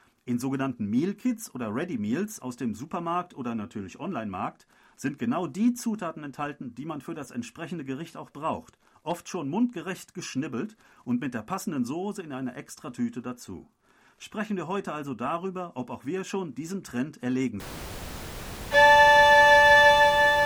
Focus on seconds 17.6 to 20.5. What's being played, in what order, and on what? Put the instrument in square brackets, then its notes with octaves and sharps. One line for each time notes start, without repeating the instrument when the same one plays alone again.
[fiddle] D5 A5